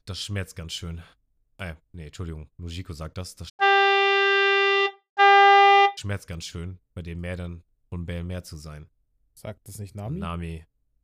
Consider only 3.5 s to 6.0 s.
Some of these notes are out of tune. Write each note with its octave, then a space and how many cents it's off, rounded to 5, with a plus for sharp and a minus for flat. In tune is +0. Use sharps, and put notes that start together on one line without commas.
G4 +15
G4 +30